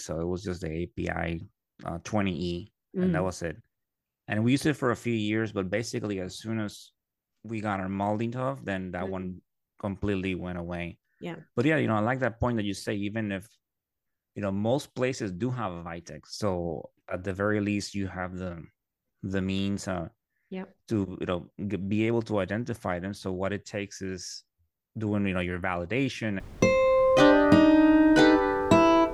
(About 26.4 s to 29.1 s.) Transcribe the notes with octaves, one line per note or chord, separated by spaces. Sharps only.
C5
D4 G4 D#5
D#4
G4 A4 B4
E4